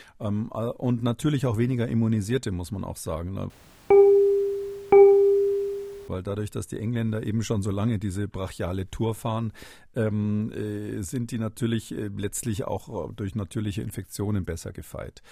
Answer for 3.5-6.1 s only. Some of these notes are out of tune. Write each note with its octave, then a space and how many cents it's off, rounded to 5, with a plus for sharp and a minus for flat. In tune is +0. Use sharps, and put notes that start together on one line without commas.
G4 +30
G4 +30